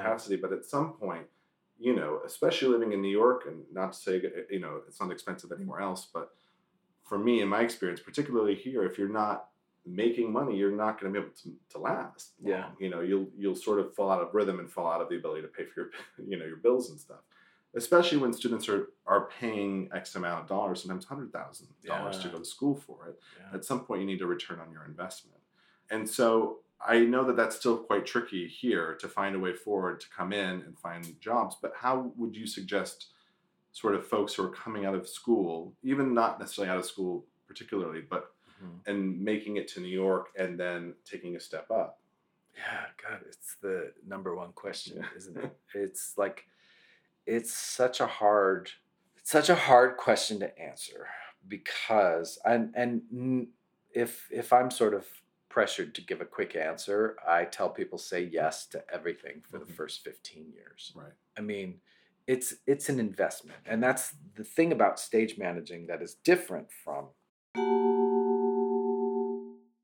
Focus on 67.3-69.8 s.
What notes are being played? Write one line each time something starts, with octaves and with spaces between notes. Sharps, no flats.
A#3 F#4 G4 F#5 A5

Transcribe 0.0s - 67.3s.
capacity. But at some point, you know, especially living in New York, and not to say, you know, it's not expensive anywhere else, but for me, in my experience, particularly here, if you're not making money, you're not going to be able to, to last. long. Yeah. You know, you'll you'll sort of fall out of rhythm and fall out of the ability to pay for your, you know, your bills and stuff. Especially when students are are paying X amount of dollars, sometimes hundred thousand dollars to go to school for it. Yeah. At some point, you need to return on your investment. And so I know that that's still quite tricky here to find a way forward to come in and find jobs. But how would you suggest sort of folks who are coming out of school, even not necessarily out of school particularly, but Mhm. and making it to New York and then taking a step up? Yeah, God, it's the number one question, isn't it? It's like it's such a hard it's such a hard question to answer because and and if if I'm sort of pressured to give a quick answer, I tell people say yes to everything for Mhm. the first 15 years. Right. I mean, it's it's an investment, and that's the thing about stage managing that is different from